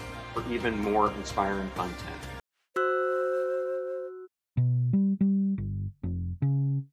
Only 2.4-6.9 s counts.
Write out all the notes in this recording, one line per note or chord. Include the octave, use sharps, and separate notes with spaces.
F#4 C5 E6 F#6
B2
G3
G3
G1
F1
C#3